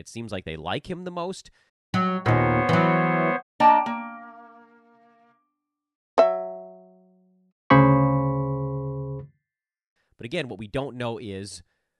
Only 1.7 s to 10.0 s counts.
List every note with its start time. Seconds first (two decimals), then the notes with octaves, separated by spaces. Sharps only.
1.94 F#3
2.26 D#2 A#2 B3 C5 C#5
2.69 E3 F#3
3.60 A#3 D4 D#5 G5 A5 A#5
3.86 A#3
6.18 F#3 E5
7.70 D2 C#3 G#4 C5 B5 C#6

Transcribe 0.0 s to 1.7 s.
it seems like they like him the most.